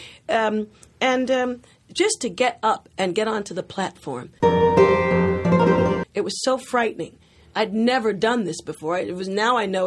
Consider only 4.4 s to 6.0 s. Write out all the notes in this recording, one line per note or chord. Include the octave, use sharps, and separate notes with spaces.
F2 A#4 D5
F2
F2 G4 C5
F3
F2
F2
F3 D5
C5
F2 A#4
G4 C5
C5
D5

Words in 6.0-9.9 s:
it was so frightening. I'd never done this before. It was now I know